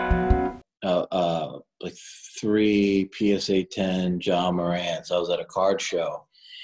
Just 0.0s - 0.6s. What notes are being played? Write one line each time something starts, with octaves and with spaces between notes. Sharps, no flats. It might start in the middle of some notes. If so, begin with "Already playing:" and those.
Already playing: B2 F#3 B3 F4 B4
F3
C#4